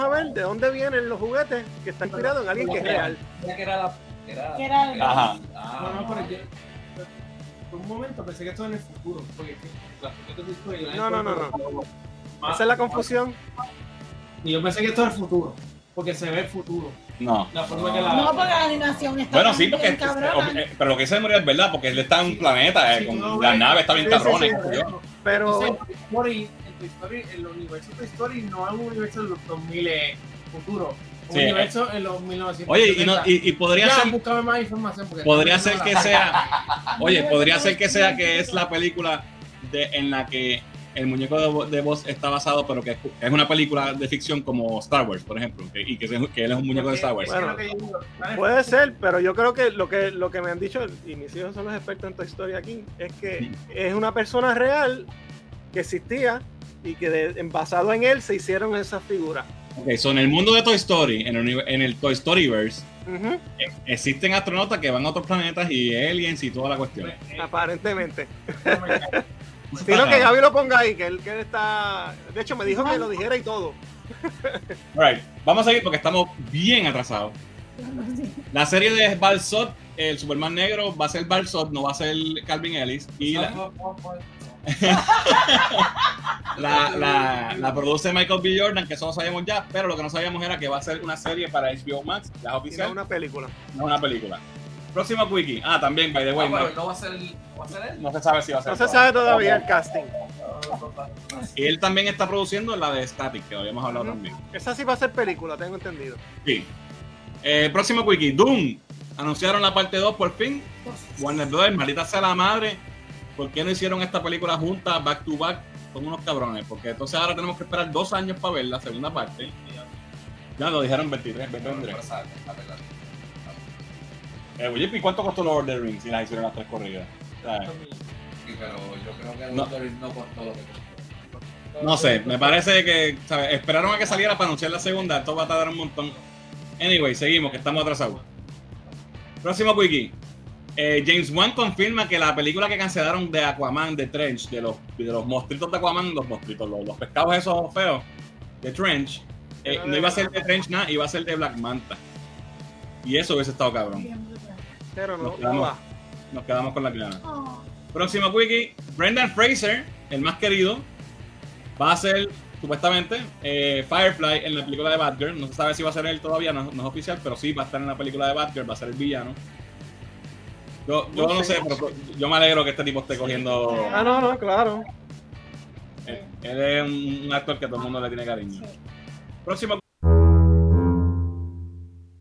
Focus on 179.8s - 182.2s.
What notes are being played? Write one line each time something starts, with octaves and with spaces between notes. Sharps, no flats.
E2
F2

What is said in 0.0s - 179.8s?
a ver de dónde vienen los juguetes que está inspirado en alguien que es real. Ya que era la. que era- Que era el- Ajá. Ah, No, no, pero yo. Por un momento pensé que esto era en el futuro. Porque las de No, no, no, Más- Esa es la confusión. Y yo pensé que esto era el futuro. Porque se ve el futuro. No. La forma que la. No, porque la animación está Bueno, sí, porque. eh, Pero lo que dice María es verdad, porque él está en un planeta, eh, Sí, con lo la ves. nave está bien Sí, sí, cabrona. sí. yo. Pero Entonces, en Toy Story, en Toy Story, el universo de Toy Story no es un universo de los 2000 eh, futuro. Un Sí, universo en los 1970. Oye, y, no- y- y podría ya, ser búscame más información. Porque podría no ser que sea oye podría ser que sea que es la película de, en la que el muñeco de, Buzz está basado, pero que es, una película de ficción como Star Wars, por ejemplo, que- y que, él es un muñeco de Star Wars. Puede ser, pero yo creo que lo que lo que me han dicho, y mis hijos son los expertos en Toy Story aquí, es que es una persona real que existía y que de- basado en él se hicieron esas figuras. Ok, so en el mundo de Toy Story, en el, uni- en el Toy Storyverse, Ujú, existen astronautas que van a otros planetas y aliens y toda la cuestión. Pues, eh, Aparentemente. cae. Sino que Gaby lo ponga ahí, que él, que él está. De hecho, me dijo que lo dijera y todo. Alright, vamos a seguir porque estamos bien atrasados. La serie de Balsot, el Superman negro, va a ser Balsot, no va a ser Calvin Ellis. Y la, la, la- la produce Michael B. Jordan, que eso lo sabíamos ya, pero lo que no sabíamos era que va a ser una serie para HBO Max, es Y oficial, no una película. no una película. Próximo quickie. Ah, también, by the Ah, way, pero no, no va a ser, no va a ser él. no se sabe si va a ser. No se sabe todavía el casting. Y él también está produciendo la de Static, que habíamos hablado también. Esa sí va a ser película, tengo entendido. Sí. Eh, próximo quickie. Doom. Anunciaron la parte 2 por fin. Warner Brothers, maldita sea la madre. ¿Por qué no hicieron esta película juntas, back to back? Son unos cabrones. Porque entonces ahora tenemos que esperar dos años para ver la segunda parte. Ya lo dijeron 23, 23. Eh, oye, ¿y cuánto costó Lord of the Rings si las hicieron las tres corridas? ¿Sabes? Sí, pero yo creo que No. Of the Rings no costó lo que costó. No sé, me parece que ¿sabes? esperaron a que saliera para anunciar la segunda. Esto va a tardar un montón. Anyway, seguimos, que estamos atrasados. Próximo quickie. Eh, James Wan confirma que la película que cancelaron de Aquaman, de Trench, de los, de los monstruitos de Aquaman, los monstruitos, los, los pescados esos feos, de Trench, eh, no iba a ser de Trench nada, iba a ser de Black Manta. Y eso hubiese estado cabrón. Pero no, Nos no quedamos, va. nos quedamos con la gana. Oh, Próximo quickie, Brendan Fraser, el más querido, va a ser supuestamente eh, Firefly en la película de Batgirl. No se sabe si va a ser él todavía, no, no es oficial, pero sí va a estar en la película de Batgirl, va a ser el villano. Yo, yo No no sé. sé, pero yo me alegro que este tipo esté cogiendo. Ah, no, no, claro. Él, él es un, un actor que todo el mundo le tiene cariño. Próximo